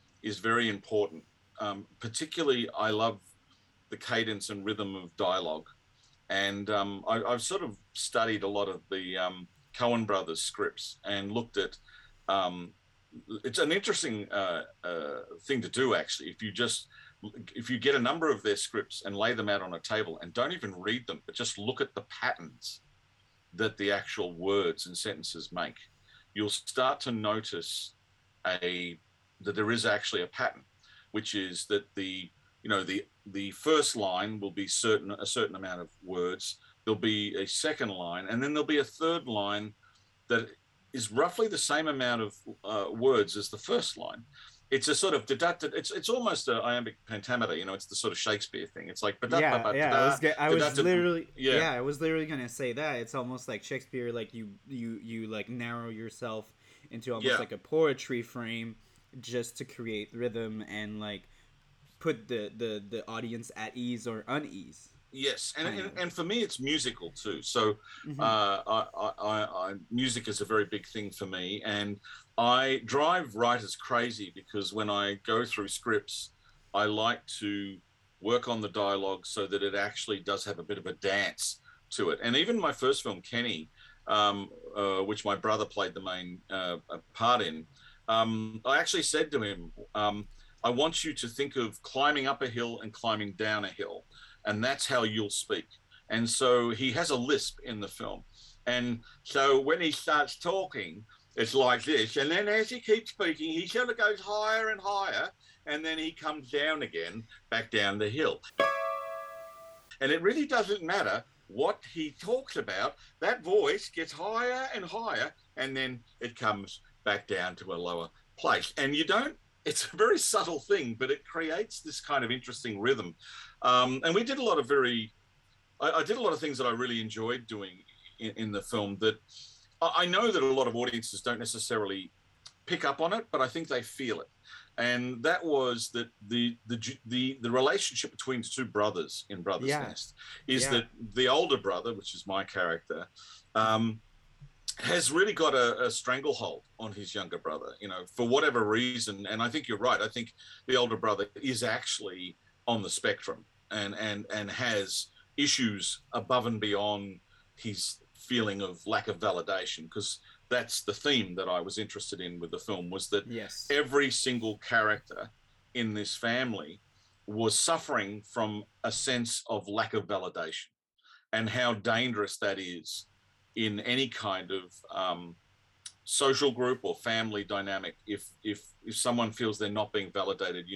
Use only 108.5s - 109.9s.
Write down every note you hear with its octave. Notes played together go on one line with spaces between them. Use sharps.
C#5 E5 D6